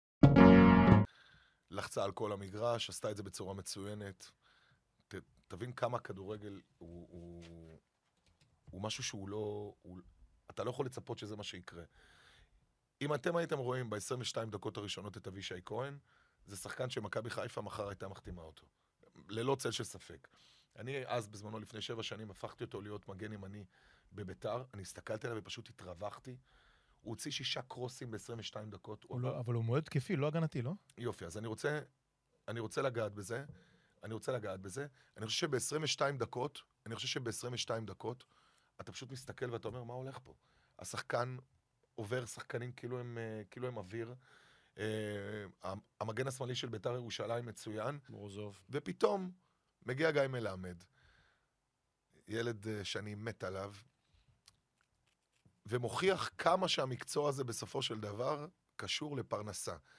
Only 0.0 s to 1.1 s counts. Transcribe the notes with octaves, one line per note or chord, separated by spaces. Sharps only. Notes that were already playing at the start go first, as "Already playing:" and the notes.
E1 C#3 C#4
E1 F#2 F#3 A#3 C#4
G#2 F#3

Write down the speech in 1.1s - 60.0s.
לחצה על כל המגרש, עשתה את זה בצורה מצוינת. ת, תבין כמה הכדורגל הוא, הוא, הוא משהו שהוא לא... הוא, אתה לא יכול לצפות שזה מה שיקרה. אם אתם הייתם רואים ב-22 דקות הראשונות את אבישי כהן, זה שחקן שמכבי חיפה מחר הייתה מחתימה אותו. ללא צל של ספק. אני אז, בזמנו, לפני שבע שנים, הפכתי אותו להיות מגן ימני בביתר. אני הסתכלתי עליו ופשוט התרווחתי. הוא הוציא שישה קרוסים ב-22 דקות. הוא לא- אבל הוא מאוד תקפי, לא הגנתי, לא? יופי, אז אני רוצה, אני רוצה לגעת בזה. אני רוצה לגעת בזה. אני חושב שב-22 דקות, אני חושב שב-22 דקות, אתה פשוט מסתכל ואתה אומר, מה הולך פה? השחקן עובר שחקנים כאילו הם, אה, כאילו הם אוויר. אה, המגן השמאלי של בית"ר ירושלים מצוין, מורזוב. ופתאום מגיע גיא מלמד, ילד אה, שאני מת עליו, ומוכיח כמה שהמקצוע הזה בסופו של דבר קשור לפרנסה.